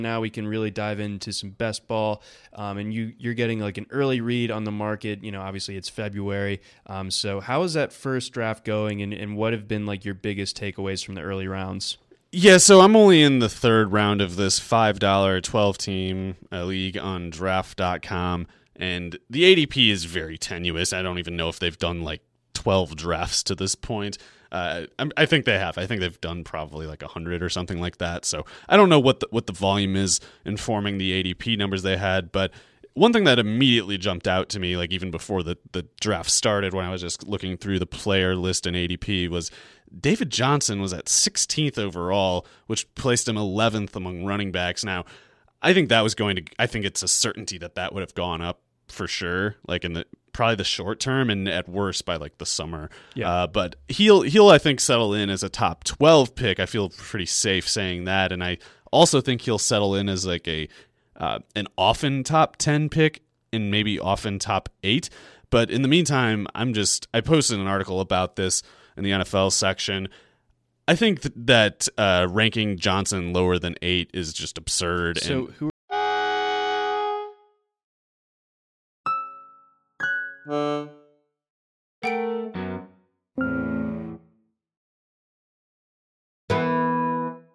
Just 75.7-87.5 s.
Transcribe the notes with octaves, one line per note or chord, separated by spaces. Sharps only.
G#4 F#5
E6
F#6 G#6
D3
A3 A#4 F#5 G5 D7
F#2 F#3 B3
E2 A2 C4 F6
E3 B3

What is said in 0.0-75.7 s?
Now we can really dive into some best ball, um, and you you're getting like an early read on the market. You know, obviously it's February, um, so how is that first draft going, and, and what have been like your biggest takeaways from the early rounds? Yeah, so I'm only in the third round of this $5 12 team uh, league on draft.com, and the ADP is very tenuous. I don't even know if they've done like 12 drafts to this point. Uh, I'm- think they have. I think they've done probably like 100 or something like that. So I don't know what the, what the volume is informing the ADP numbers they had, but one thing that immediately jumped out to me, like even before the, the draft started, when I was just looking through the player list in ADP, was David Johnson was at 16th overall, which placed him 11th among running backs. Now, I think that was going to, I think it's a certainty that that would have gone up for sure, like in the probably the short term and at worst by like the summer. Yeah. Uh, but he'll he'll I think settle in as a top 12 pick. I feel pretty safe saying that, and I also think he'll settle in as like a uh, an often top 10 pick and maybe often top 8 but in the meantime i'm just i posted an article about this in the nfl section i think th- that uh, ranking johnson lower than 8 is just absurd So, who